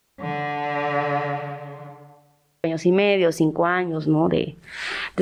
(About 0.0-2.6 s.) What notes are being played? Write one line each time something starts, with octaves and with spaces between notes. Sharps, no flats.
D3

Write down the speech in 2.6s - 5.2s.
años y medio, cinco años, ¿no? De, de